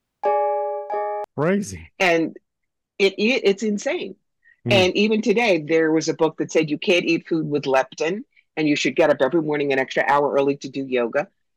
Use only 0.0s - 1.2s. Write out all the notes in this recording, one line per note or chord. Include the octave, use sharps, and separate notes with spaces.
G#4 D5 G#5
G#4 D#5 G#5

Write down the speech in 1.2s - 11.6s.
Crazy. And it, it it's insane. Mm. And even today, there was a book that said you can't eat food with lectin and you should get up every morning an extra hour early to do yoga.